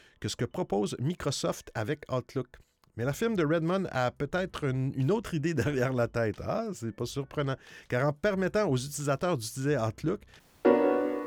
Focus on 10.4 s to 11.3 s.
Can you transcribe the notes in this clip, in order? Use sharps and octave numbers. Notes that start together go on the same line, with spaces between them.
B3 D4 F#4 A#4 C#5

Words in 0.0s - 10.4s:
que ce que propose Microsoft avec Outlook. Mais la firme de Redmond a peut-être une, autre idée derrière la tête. Ah, c'est pas surprenant. Car en permettant aux utilisateurs d'utiliser Outlook,